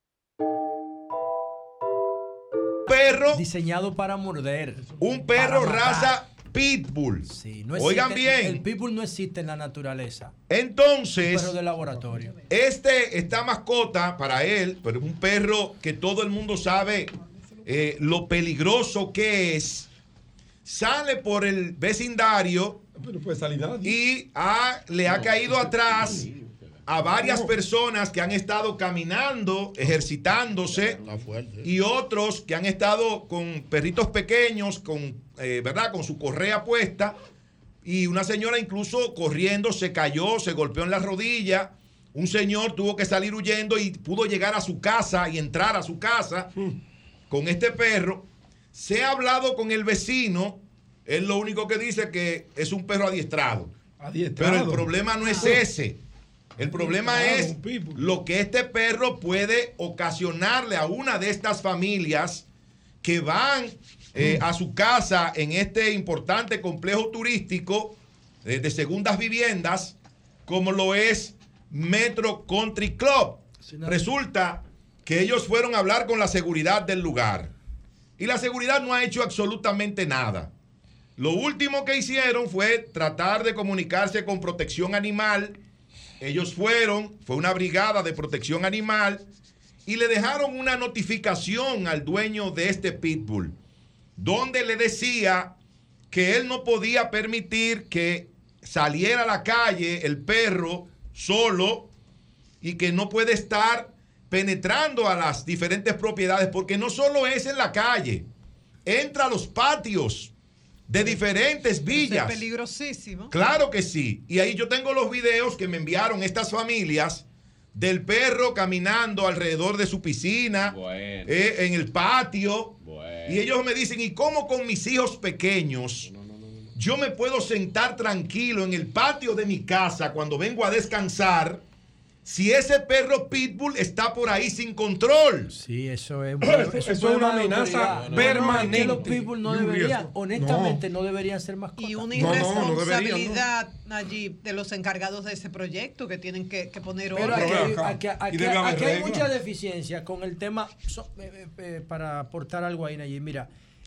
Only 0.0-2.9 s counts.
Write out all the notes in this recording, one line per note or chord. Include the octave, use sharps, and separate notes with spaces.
D#4 A4 D#5 G5
B4 E5 G5 B5
G4 B4 E5 B5
E4 A4 C5